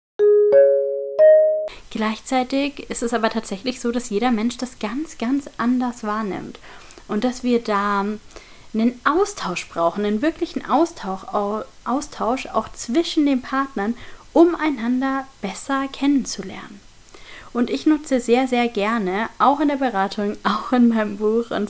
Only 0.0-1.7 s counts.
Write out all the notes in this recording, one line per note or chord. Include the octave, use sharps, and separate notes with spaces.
G#4
C#5
D#5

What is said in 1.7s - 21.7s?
Gleichzeitig ist es aber tatsächlich so, dass jeder Mensch das ganz, ganz anders wahrnimmt. Und dass wir da einen Austausch brauchen, einen wirklichen Austausch, Austausch auch zwischen den Partnern, um einander besser kennenzulernen. Und ich nutze sehr, sehr gerne, auch in der Beratung, auch in meinem Buch und